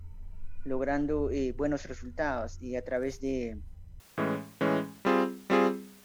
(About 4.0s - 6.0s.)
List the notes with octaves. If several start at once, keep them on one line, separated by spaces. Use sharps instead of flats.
A2 E3 G#3 C#4
A2 E3 G#3 C#4
G3 C4 F4 G#4
G3 C4 F4 G#4